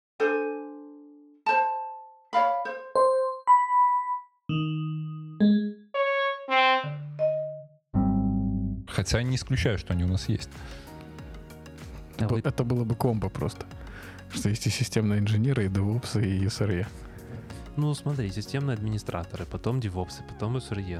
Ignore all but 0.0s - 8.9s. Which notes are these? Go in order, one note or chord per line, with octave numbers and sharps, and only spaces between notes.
D4 A4 C5 G#5
C5 A5
C#5 D5 F5 B5
C5
C5
B5
D#3
G#3
C#5
C4
D3
D#5
G#1 F#2 G3 C4